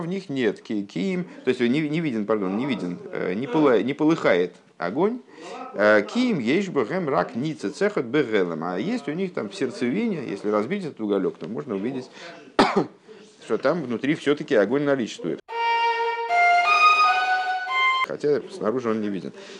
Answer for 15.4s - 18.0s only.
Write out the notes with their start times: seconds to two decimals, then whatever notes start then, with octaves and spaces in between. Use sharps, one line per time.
15.52 A#4
16.30 F5
16.68 D#6
17.07 F#5
17.69 C6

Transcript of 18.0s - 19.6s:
хотя снаружи он не виден.